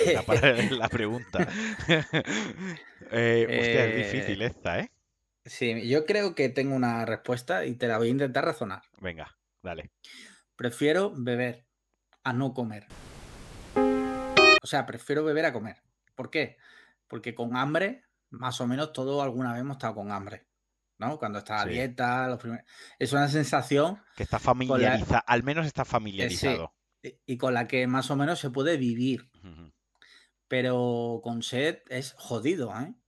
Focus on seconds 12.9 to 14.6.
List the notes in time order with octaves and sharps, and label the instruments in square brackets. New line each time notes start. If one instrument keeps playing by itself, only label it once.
[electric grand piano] C4 G#4
[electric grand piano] E4 F#4 G4 [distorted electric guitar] D#5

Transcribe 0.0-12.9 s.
para la pregunta. Eh, hostia, es difícil eh, esta, ¿eh? Sí, yo creo que tengo una respuesta y te la voy a intentar razonar. Venga, dale. Prefiero beber a no comer.